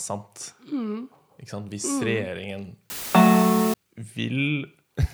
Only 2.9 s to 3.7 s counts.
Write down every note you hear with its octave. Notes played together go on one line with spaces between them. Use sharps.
F#3 A3